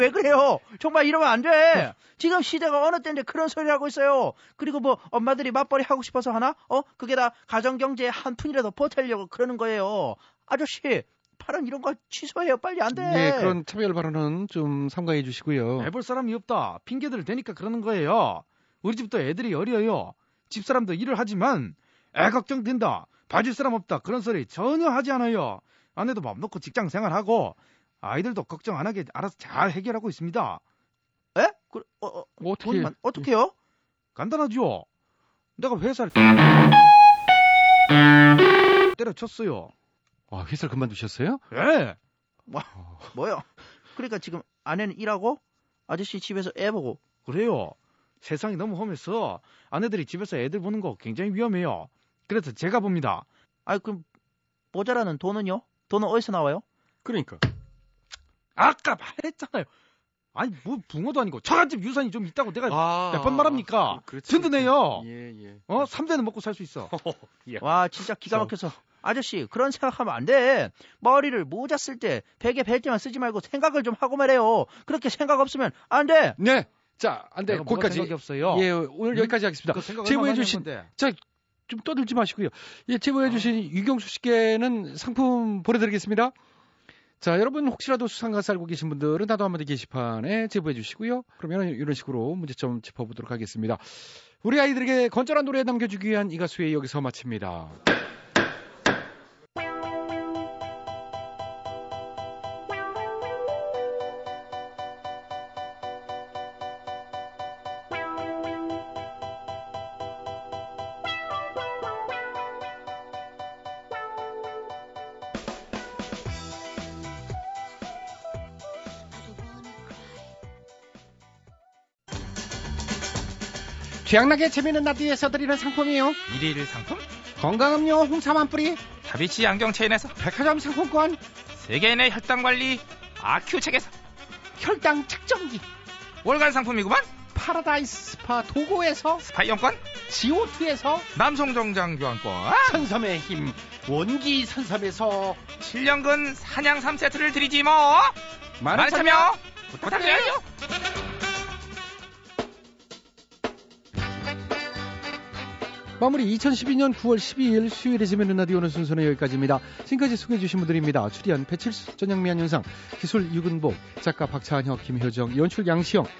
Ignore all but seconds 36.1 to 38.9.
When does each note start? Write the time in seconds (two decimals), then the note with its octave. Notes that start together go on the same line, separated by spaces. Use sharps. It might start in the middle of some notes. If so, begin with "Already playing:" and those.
36.17 A2
36.38 D2 D#3
36.73 G#5
37.29 F#5
37.91 D3
38.39 F#4 G4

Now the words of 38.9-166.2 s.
때려쳤어요. 아, 회사를 그만두셨어요? 예. 뭐요? 그러니까 지금 아내는 일하고 아저씨 집에서 애 보고 그래요. 세상이 너무 험해서 아내들이 집에서 애들 보는 거 굉장히 위험해요. 그래서 제가 봅니다. 아 그럼 모자라는 돈은요? 돈은 어디서 나와요? 그러니까. 아까 말했잖아요. 아니 뭐 붕어도 아니고 처갓집 유산이 좀 있다고 내가 아, 몇번 말합니까? 그렇지. 든든해요. 예, 예. 어? 3대는 먹고 살수 있어. 와 진짜 기가 막혀서 아저씨 그런 생각하면 안 돼. 머리를 모자 쓸때 베개 벨 때만 쓰지 말고 생각을 좀 하고 말해요. 그렇게 생각 없으면 안 돼. 네. 자, 안 돼. 거기까지. 생각이 없어요. 예, 오늘 음? 여기까지 하겠습니다. 제보해 얼마나 주신. 자, 좀 떠들지 마시고요. 예, 제보해 주신 유경수 씨께는 상품 보내드리겠습니다. 자, 여러분 혹시라도 수상가 살고 계신 분들은 나도 한마디 게시판에 제보해 주시고요. 그러면 이런 식으로 문제점 짚어보도록 하겠습니다. 우리 아이들에게 건전한 노래 남겨주기 위한 이 가수의 여기서 마칩니다. 취향나게 재미있는 라디오에서 드리는 상품이요. 일일 상품? 건강음료 홍삼 한 뿌리, 다비치 안경 체인에서 백화점 상품권, 세계인의 혈당 관리 아큐 책에서 혈당 측정기, 월간 상품이구만. 파라다이스 스파 도고에서 스파 이용권, 지오투에서 남성 정장 교환권, 선섬의 힘 원기 선섬에서 7년근 사냥 3세트를 드리지 뭐. 많은 많은 참여 부탁드려요. 마무리 2012년 9월 12일 수요일에 재밌는 라디오는 순서는 여기까지입니다. 지금까지 소개해 주신 분들입니다. 출연 배칠수, 전영미 한윤상, 기술 유근복, 작가 박찬혁, 김효정, 연출 양시영,